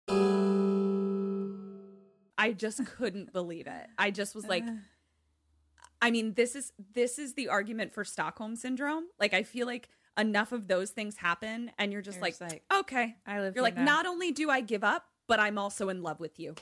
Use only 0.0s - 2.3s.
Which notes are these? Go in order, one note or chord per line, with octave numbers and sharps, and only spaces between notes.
F#3 G3 A3 G#4 B4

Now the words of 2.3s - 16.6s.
I just couldn't believe it. I just was like I mean, this is this is the argument for Stockholm syndrome. Like I feel like enough of those things happen and you're just, You're like, just like, okay. I live You're like now. not only do I give up, but I'm also in love with you.